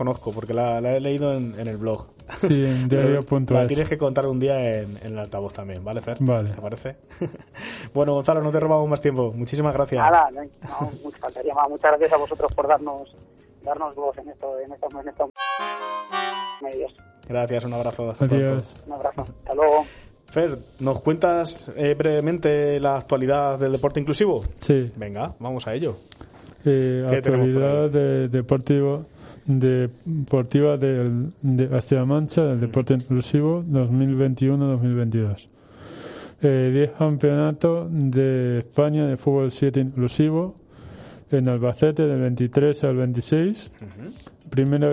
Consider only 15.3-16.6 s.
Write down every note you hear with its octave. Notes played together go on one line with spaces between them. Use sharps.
C#5 G5
G#3 F4
D#4 C5
G3 F#4 G4
B5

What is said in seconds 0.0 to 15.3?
conozco porque la, la he leído en, en, el blog. Sí, en diario.es. La tienes que contar un día en, en, el altavoz también, ¿vale, Fer? Vale. ¿Te parece? bueno, Gonzalo, no te robamos más tiempo. Muchísimas gracias. Nada, no, no faltaría más. Muchas gracias a vosotros por darnos darnos voz en, esto, en, estos, en estos